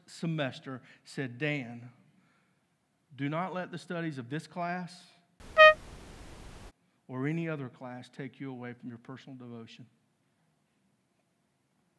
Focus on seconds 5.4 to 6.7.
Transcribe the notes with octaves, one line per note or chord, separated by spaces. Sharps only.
D#5